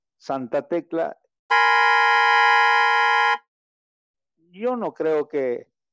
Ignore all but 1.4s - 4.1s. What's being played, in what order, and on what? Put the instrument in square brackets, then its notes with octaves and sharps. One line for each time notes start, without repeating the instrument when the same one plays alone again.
[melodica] A#4 G#5 B5 C6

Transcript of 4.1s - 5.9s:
yo no creo que,